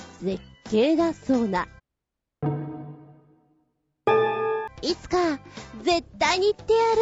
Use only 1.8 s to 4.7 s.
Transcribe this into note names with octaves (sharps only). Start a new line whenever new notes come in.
D3 B3 D#4
B2 A3 A4 G#5 A5